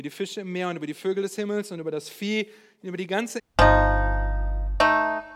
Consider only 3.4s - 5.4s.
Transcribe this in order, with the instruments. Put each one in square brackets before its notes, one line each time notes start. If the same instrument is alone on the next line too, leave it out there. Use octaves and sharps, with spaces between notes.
[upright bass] G1 [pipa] F3 D#4
[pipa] A3 D#4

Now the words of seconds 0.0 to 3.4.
die Fische im Meer und über die Vögel des Himmels und über das Vieh, über die ganze